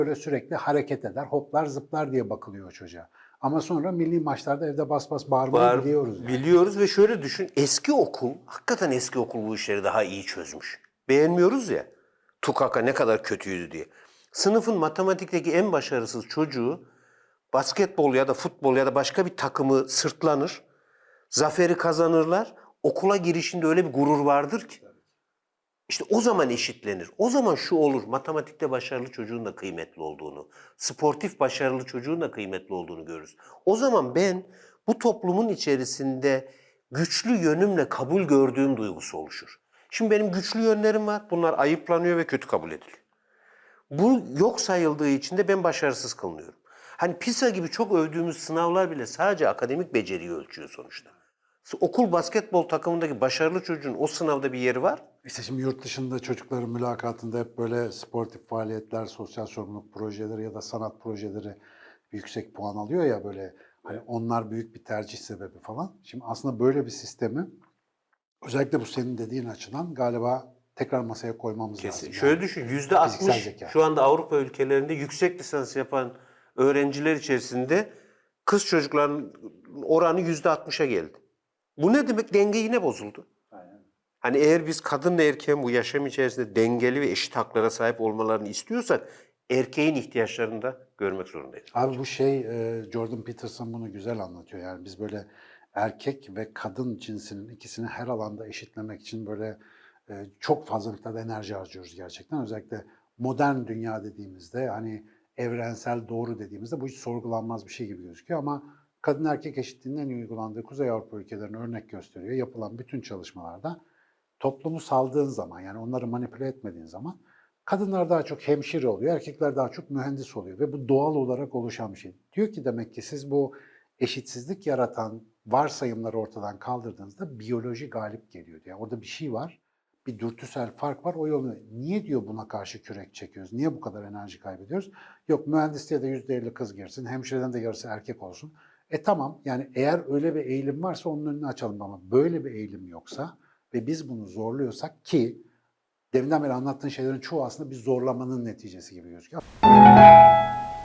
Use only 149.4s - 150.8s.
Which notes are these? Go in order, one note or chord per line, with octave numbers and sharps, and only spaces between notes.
B2 G#3 A5
G#5
F#5
E5 G#5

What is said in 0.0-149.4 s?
böyle sürekli hareket eder, hoplar zıplar diye bakılıyor o çocuğa. Ama sonra milli maçlarda evde bas bas bağırmayı Var, biliyoruz. Yani. Biliyoruz ve şöyle düşün. Eski okul, hakikaten eski okul bu işleri daha iyi çözmüş. Beğenmiyoruz ya. Tukaka ne kadar kötüydü diye. Sınıfın matematikteki en başarısız çocuğu basketbol ya da futbol ya da başka bir takımı sırtlanır. Zaferi kazanırlar. Okula girişinde öyle bir gurur vardır ki. İşte o zaman eşitlenir. O zaman şu olur. Matematikte başarılı çocuğun da kıymetli olduğunu, sportif başarılı çocuğun da kıymetli olduğunu görürüz. O zaman ben bu toplumun içerisinde güçlü yönümle kabul gördüğüm duygusu oluşur. Şimdi benim güçlü yönlerim var. Bunlar ayıplanıyor ve kötü kabul ediliyor. Bu yok sayıldığı için de ben başarısız kılınıyorum. Hani PISA gibi çok övdüğümüz sınavlar bile sadece akademik beceriyi ölçüyor sonuçta. Okul basketbol takımındaki başarılı çocuğun o sınavda bir yeri var. İşte şimdi yurt dışında çocukların mülakatında hep böyle sportif faaliyetler, sosyal sorumluluk projeleri ya da sanat projeleri yüksek puan alıyor ya böyle hani onlar büyük bir tercih sebebi falan. Şimdi aslında böyle bir sistemi özellikle bu senin dediğin açıdan galiba tekrar masaya koymamız Kesin. lazım. Şöyle Yani düşün, yüzde fiziksel 60 zeka. şu anda Avrupa ülkelerinde yüksek lisans yapan öğrenciler içerisinde kız çocukların oranı yüzde 60'a geldi. Bu ne demek? Denge yine bozuldu. Hani eğer biz kadınla erkeğin bu yaşam içerisinde dengeli ve eşit haklara sahip olmalarını istiyorsak erkeğin ihtiyaçlarını da görmek zorundayız. Abi bu şey e, Jordan Peterson bunu güzel anlatıyor. Yani biz böyle erkek ve kadın cinsinin ikisini her alanda eşitlemek için böyle e, çok fazla miktarda enerji harcıyoruz gerçekten. Özellikle modern dünya dediğimizde hani evrensel doğru dediğimizde bu hiç sorgulanmaz bir şey gibi gözüküyor ama kadın erkek eşitliğinin uygulandığı Kuzey Avrupa ülkelerine örnek gösteriyor. Yapılan bütün çalışmalarda toplumu saldığın zaman yani onları manipüle etmediğin zaman kadınlar daha çok hemşire oluyor, erkekler daha çok mühendis oluyor ve bu doğal olarak oluşan bir şey. Diyor ki demek ki siz bu eşitsizlik yaratan varsayımları ortadan kaldırdığınızda biyoloji galip geliyor. Yani orada bir şey var, bir dürtüsel fark var. O yolu niye diyor buna karşı kürek çekiyoruz? Niye bu kadar enerji kaybediyoruz? Yok mühendisliğe de %50 kız girsin, hemşireden de yarısı erkek olsun. E tamam yani eğer öyle bir eğilim varsa onun önünü açalım ama böyle bir eğilim yoksa ve biz bunu zorluyorsak ki deminden beri anlattığın şeylerin çoğu aslında bir zorlamanın neticesi gibi gözüküyor.